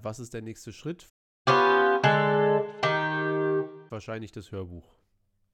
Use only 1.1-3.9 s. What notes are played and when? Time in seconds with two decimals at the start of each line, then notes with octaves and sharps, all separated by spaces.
1.47 B3 C#4 F4 G4
2.04 D3 G#3 A4
2.83 D#3 G4